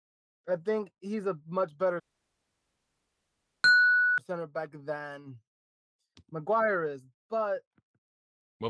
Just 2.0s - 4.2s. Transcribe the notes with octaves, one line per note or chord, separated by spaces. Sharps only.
F#6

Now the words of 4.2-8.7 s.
center back than Maguire is, but But